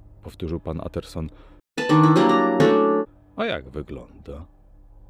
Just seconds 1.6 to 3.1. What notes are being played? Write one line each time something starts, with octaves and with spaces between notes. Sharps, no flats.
B4 A5
D#3 D4
E4
F#3 G3 A#3 D4
A#5
A3 C#4 D4 F#4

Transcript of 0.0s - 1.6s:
powtórzył pan Atterson.